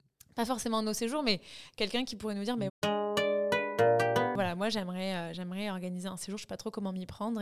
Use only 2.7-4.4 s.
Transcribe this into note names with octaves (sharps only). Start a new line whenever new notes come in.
G#3
D5
B4
A#2
G4
B3